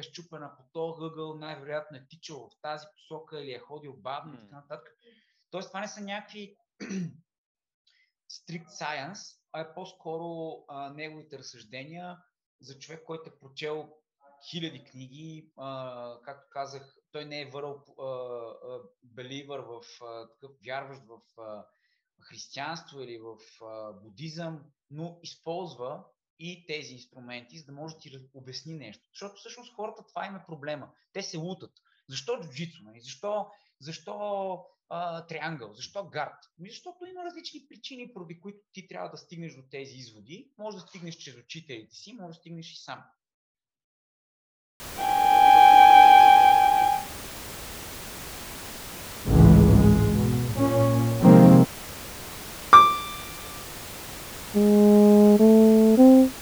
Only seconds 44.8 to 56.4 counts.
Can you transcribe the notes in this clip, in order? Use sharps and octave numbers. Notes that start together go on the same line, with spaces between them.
G5 G#5
G#1 C#2 A2 E3 G#3
G#3
B2
A#2 C#4
C3 D#3 F3 G#3 A#3 C4
D6
G#3
A3
C4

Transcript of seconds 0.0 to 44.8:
щупена по този ъгъл, най-вероятно е тичал в тази посока или е ходил бавно и така нататък. Тоест, това не са някакви strict science, а е по-скоро а, неговите разсъждения за човек, който е прочел хиляди книги. А, както казах, той не е върл беливър в а, такъв вярващ в а, християнство или в а, будизъм, но използва и тези инструменти, за да може да ти обясни нещо. Защото всъщност хората това им е проблема. Те се лутат. Защо джуджицу? Нали? Защо, защо а, триангъл? Защо гард? Ами защото има различни причини, поради които ти трябва да стигнеш до тези изводи. Може да стигнеш чрез учителите си, може да стигнеш и сам.